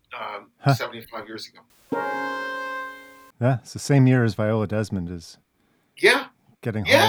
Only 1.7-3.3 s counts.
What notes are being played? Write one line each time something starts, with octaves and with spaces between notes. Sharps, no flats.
C#4 A#4 C5